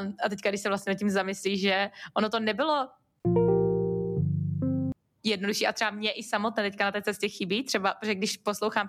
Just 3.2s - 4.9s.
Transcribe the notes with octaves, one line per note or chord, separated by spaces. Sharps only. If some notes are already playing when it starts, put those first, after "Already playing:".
C2 A#2 F3 F4
A#4
G4
G2 D3 F3
C4